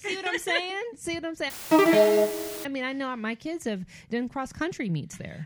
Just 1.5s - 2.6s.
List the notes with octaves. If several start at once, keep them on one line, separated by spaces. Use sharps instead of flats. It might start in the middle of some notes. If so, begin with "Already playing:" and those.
D#4
G4
E4
G#3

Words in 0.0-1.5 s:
See what I'm saying? See what I'm saying?